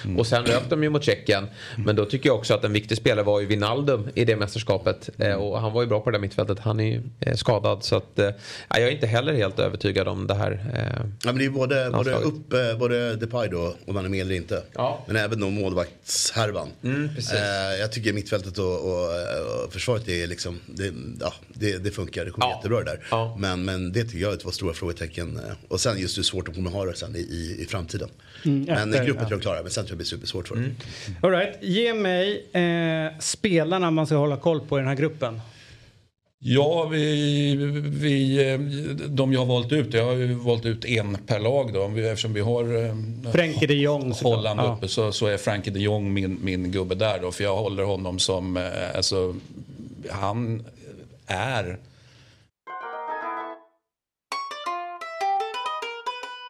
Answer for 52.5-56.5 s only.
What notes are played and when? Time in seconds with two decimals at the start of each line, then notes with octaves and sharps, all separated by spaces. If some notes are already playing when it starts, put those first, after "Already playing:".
52.67 C5 F#5
52.81 A#3 G5
52.93 D#5
53.08 D#4 A4 G#5
53.21 B3 E4
53.37 E5 A5 C#6
54.32 C#6
54.51 D5
54.66 F4
55.01 E5
55.21 G4
55.40 A4
55.54 B4
55.66 D#5
55.82 A#4
56.06 B4
56.23 B4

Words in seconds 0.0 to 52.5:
Och sen rök de ju mot Tjeckien. Men då tycker jag också att en viktig spelare var ju Wijnaldum i det mästerskapet. Eh, och han var ju bra på det där mittfältet. Han är ju eh, skadad. Så att, eh, jag är inte heller helt övertygad om det här. Eh, Ja, men det är både, både Landslaget. upp, eh, både Depay då, om han är med eller inte. Ja. Men även då målvaktshärvan. Mm, eh, jag tycker mittfältet och, och, och försvaret är liksom, det, ja, det, det funkar, det kommer Ja. jättebra det där. Ja. Men, men det tycker jag är två stora frågetecken. Och sen just hur svårt de kommer ha det sen i, i, i framtiden. men efter, i gruppen ja. tror jag klarar, men sen tror jag det blir supersvårt för dem. All right. Ge mig eh, spelarna man ska hålla koll på i den här gruppen. Ja, vi, vi, eh, de jag har valt ut, jag har ju valt ut en per lag då. Vi- Eftersom vi har eh, Frenkie de Jong. Holland Ja. uppe så, så är Frankie de Jong min, min gubbe där då. För jag håller honom som, eh, alltså, han är